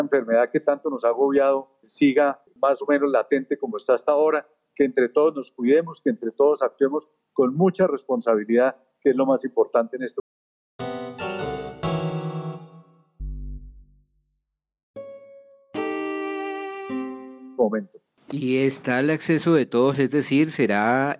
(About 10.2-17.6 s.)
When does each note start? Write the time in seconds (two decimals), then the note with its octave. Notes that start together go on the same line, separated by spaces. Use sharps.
10.80 C3 B3
11.19 F#3 G3 A#4 A5
11.39 C2 D3 F#5
11.83 D#3 E3 F#3 C#4 E4
13.20 G1
14.96 C#5
15.74 D#4 G4 A4
16.89 C4